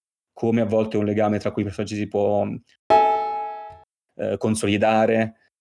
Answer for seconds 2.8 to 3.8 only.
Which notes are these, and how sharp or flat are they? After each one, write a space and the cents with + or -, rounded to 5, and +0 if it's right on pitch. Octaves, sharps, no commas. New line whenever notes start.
A4 +0 E5 -30 G#5 +0